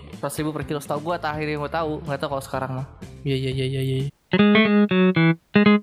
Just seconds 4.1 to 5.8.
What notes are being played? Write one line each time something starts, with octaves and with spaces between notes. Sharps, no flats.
F#3
G#3
A3
G#3
F#3
E3
G#3
G#3